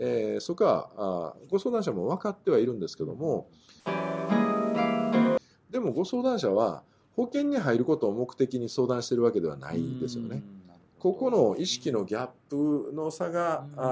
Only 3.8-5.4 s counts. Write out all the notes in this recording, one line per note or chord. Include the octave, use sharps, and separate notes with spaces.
F#2 E3 C#4 G4 D5
G3 G#3 A#3 E4 G#4 D#5
E3 E5 F5 D6
D#3 E3 A#3 C4 F#4 C5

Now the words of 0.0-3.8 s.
えーそこはあご相談者も分かってはいるんですけども